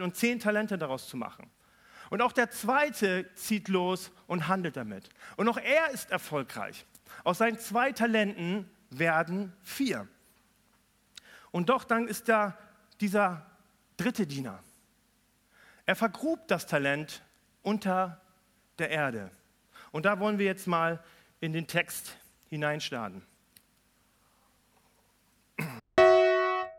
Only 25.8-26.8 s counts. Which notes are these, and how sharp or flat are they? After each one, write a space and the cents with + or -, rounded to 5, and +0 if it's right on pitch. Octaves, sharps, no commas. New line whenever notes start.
F#4 +0 E5 -35